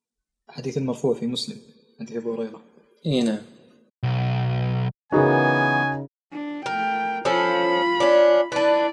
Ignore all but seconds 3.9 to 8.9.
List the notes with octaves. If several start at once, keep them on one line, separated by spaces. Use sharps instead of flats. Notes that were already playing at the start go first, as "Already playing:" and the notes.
B1
C#3 E3 B3 D#4 F#4 G#4 A#4 G#5
D4
A3 A#4 G5
F3 C#4 F4 A4 B5
C#4 D4
D4 E4 B4 D5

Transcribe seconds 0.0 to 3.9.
حديث المرفوع في مسلم حديث أبو هريرة. إي نعم.